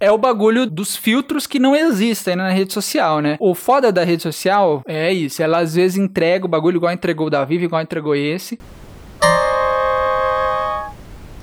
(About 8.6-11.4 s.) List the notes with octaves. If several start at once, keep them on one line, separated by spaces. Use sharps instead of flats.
C5 D5 D#5 G#5 A#5 C6 C#6